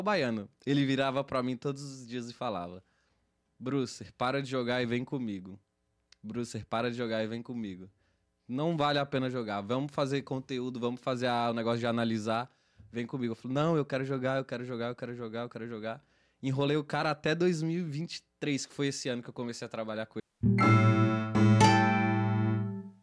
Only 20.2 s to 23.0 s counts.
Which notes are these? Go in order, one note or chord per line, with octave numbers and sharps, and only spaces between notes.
A#2 G3
A2 E6 C7
A2 G#3
G3 A4 G5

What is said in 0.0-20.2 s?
Baiano. Ele virava pra mim todos os dias e falava: Brucer, para de jogar e vem comigo. Brucer, para de jogar e vem comigo. Não vale a pena jogar. Vamos fazer conteúdo, vamos fazer o negócio de analisar. Vem comigo. Eu falei, não, eu quero jogar, eu quero jogar, eu quero jogar, eu quero jogar. Enrolei o cara até 2023, que foi esse ano que eu comecei a trabalhar com